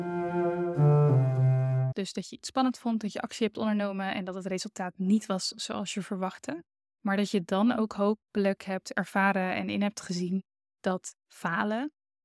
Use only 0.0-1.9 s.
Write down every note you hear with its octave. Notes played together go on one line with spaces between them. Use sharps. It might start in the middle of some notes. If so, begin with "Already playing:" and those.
Already playing: F3
D3
C3
C3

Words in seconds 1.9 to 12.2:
Dus dat je iets spannend vond, dat je actie hebt ondernomen en dat het resultaat niet was zoals je verwachtte. Maar dat je dan ook hopelijk hebt ervaren en in hebt gezien dat falen,